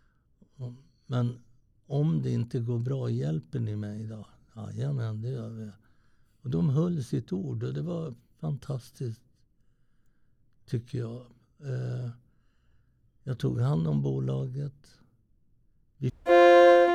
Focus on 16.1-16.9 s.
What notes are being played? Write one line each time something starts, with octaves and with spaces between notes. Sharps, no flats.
F4 C5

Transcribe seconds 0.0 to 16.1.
och, men om det inte går bra, hjälper ni mig då? Jajamän, det gör vi. Och de höll sitt ord och det var fantastiskt, tycker jag. Eh, jag tog hand om bolaget. Vi